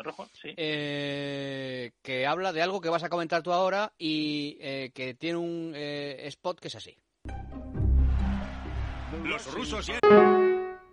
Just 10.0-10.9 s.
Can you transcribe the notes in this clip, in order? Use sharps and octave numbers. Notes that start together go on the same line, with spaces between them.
G#4
G#3
F#4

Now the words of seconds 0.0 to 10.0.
rojo, sí. Eh, que habla de algo que vas a comentar tú ahora y eh, que tiene un eh, spot que es así. Los rusos ya